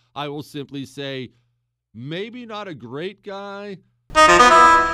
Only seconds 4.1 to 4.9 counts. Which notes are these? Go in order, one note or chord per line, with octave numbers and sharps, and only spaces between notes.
D#4
F3
B3
E4